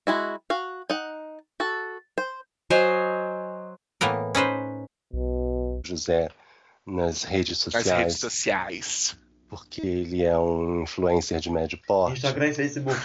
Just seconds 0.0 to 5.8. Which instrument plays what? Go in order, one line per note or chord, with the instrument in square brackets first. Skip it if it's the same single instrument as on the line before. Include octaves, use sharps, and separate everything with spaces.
[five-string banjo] G#3 E4 F#4
F#4 F5
D#4 F#5
F#4 A4
C5
[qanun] F#3 C5 D#5 G#5
[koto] A2 E3 A#3 B3 A#4
C#4 D#4 B4 C5
[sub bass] B1 [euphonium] B2